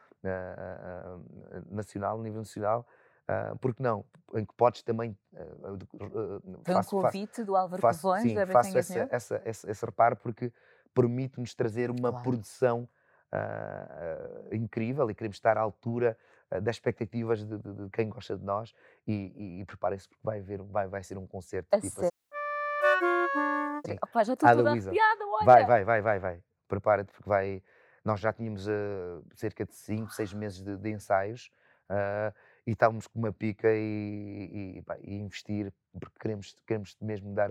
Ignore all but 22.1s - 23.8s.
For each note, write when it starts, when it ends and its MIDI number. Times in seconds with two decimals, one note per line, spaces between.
22.34 22.82 74
22.82 23.00 66
22.82 22.93 74
23.01 23.25 65
23.01 23.69 73
23.34 23.78 62